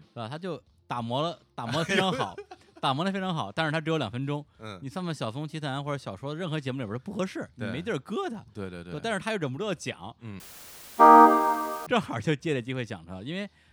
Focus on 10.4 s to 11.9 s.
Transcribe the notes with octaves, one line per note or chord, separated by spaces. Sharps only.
A#3 D#4 G4